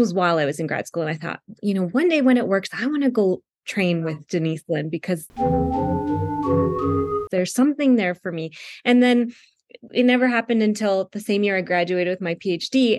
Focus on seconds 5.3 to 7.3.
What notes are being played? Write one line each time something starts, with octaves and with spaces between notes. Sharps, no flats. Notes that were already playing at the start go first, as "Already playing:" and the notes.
D#2 C#3 E3 C4
F2 C#3 F3 D4
G2 D#3
F#2 C#3 E3 F#4
F#2 D#3 G#4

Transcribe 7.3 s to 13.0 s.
there's something there for me. And then it never happened until the same year I graduated with my PhD.